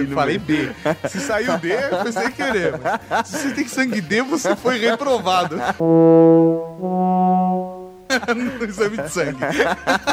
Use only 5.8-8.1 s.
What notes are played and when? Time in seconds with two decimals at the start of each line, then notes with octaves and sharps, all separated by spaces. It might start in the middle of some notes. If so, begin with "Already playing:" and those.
Already playing: E3
6.81 F#3